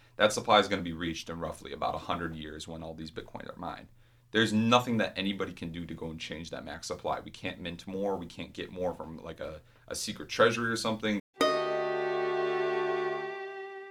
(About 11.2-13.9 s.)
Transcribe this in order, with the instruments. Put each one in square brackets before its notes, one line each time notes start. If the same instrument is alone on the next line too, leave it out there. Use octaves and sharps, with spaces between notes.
[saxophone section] D3 A3 F#4 [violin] G4 [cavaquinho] D#5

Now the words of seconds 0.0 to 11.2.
That supply is going to be reached in roughly about 100 years when all these Bitcoins are mined. There's nothing that anybody can do to go and change that max supply. We can't mint more. We can't get more from like a, a secret treasury or something.